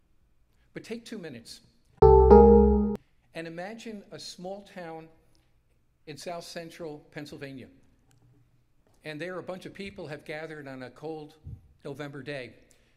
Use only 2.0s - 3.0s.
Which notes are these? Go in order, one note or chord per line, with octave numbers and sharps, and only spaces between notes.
C2 G4 A4
G#3 G#4 A#4